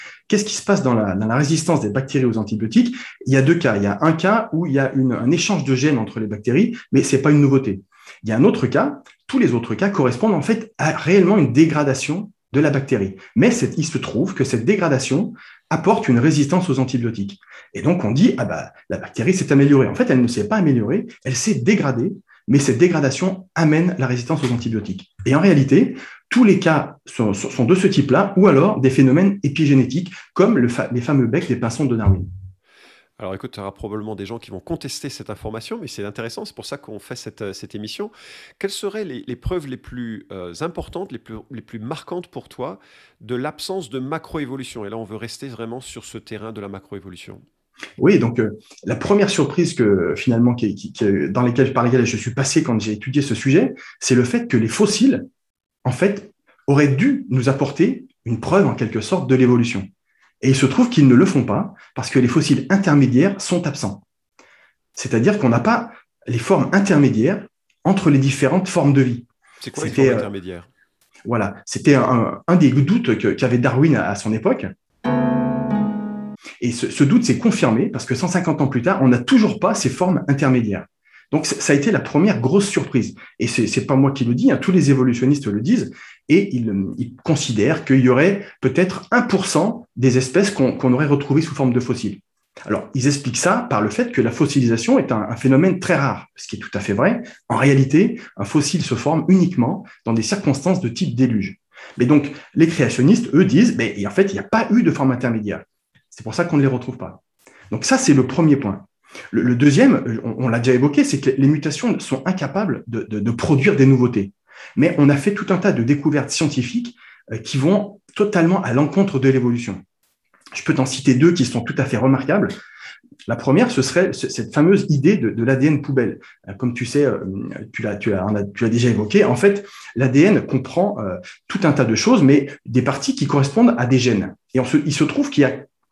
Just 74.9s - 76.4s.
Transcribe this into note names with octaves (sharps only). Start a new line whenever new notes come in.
D2 C#3 B3 G5
G#3 D#4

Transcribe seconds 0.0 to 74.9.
Qu'est-ce qui se passe dans la, résistance des bactéries aux antibiotiques? Il y a deux cas. Il y a un cas où il y a un échange de gènes entre les bactéries, mais ce n'est pas une nouveauté. Il y a un autre cas, tous les autres cas correspondent en fait à réellement une dégradation de la bactérie. Mais il se trouve que cette dégradation apporte une résistance aux antibiotiques. Et donc on dit, ah bah, la bactérie s'est améliorée. En fait, elle ne s'est pas améliorée, elle s'est dégradée, mais cette dégradation amène la résistance aux antibiotiques. Et en réalité, tous les cas sont, de ce type-là, ou alors des phénomènes épigénétiques, comme les fameux becs des pinsons de Darwin. Alors écoute, tu auras probablement des gens qui vont contester cette information, mais c'est intéressant, c'est pour ça qu'on fait cette, euh, émission. Quelles seraient les, preuves les plus euh, importantes, les plus, marquantes pour toi de l'absence de macroévolution? Et là, on veut rester vraiment sur ce terrain de la macroévolution. Oui, donc euh, la première surprise que finalement dans lesquelles, par lesquelles je suis passé quand j'ai étudié ce sujet, c'est le fait que les fossiles, en fait, auraient dû nous apporter une preuve en quelque sorte de l'évolution. Et il se trouve qu'ils ne le font pas parce que les fossiles intermédiaires sont absents. C'est-à-dire qu'on n'a pas les formes intermédiaires entre les différentes formes de vie. C'est quoi les formes euh, intermédiaires? Voilà, c'était un, des doutes qu'avait Darwin à, son époque.